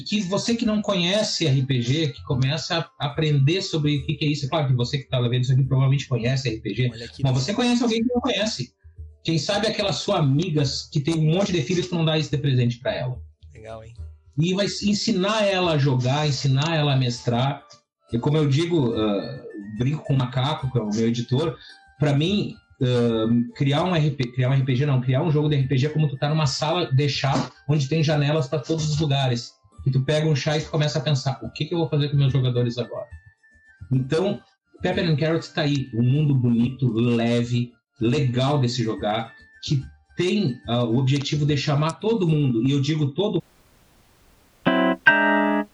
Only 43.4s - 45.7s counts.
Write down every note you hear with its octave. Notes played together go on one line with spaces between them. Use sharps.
F#3 C4 E4
G#3 D4 E5 A#5 G6